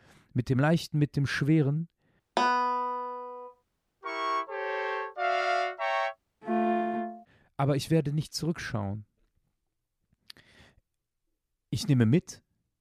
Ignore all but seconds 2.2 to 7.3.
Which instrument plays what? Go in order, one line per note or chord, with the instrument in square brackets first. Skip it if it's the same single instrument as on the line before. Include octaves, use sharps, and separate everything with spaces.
[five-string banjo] B3
[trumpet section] E4 G4 A#4 C#6
G4 A4 C5 C#5
F#4 D5 E5 F5
C#5 E5 G5 A#5 C#6
[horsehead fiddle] A3 F4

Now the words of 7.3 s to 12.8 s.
aber ich werde nicht zurückschauen. Ich nehme mit,